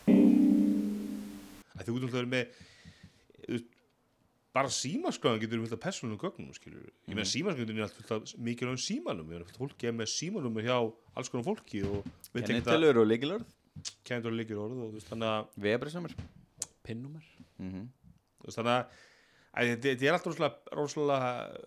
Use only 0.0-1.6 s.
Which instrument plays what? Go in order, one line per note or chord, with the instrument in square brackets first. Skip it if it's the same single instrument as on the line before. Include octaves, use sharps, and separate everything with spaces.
[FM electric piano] G3 G#3 A#3 C4 D4